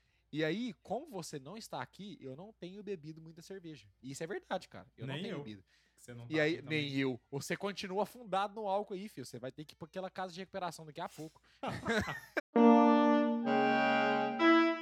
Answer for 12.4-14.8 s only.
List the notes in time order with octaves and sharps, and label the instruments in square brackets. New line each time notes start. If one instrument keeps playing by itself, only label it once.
[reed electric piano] A#3 [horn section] D4
[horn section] C#3 G#3 G5
E4